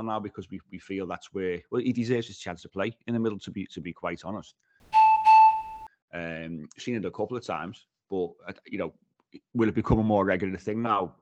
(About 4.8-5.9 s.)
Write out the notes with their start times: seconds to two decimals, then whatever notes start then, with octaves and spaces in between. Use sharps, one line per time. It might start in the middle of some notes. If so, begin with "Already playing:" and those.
4.94 A5
5.25 A5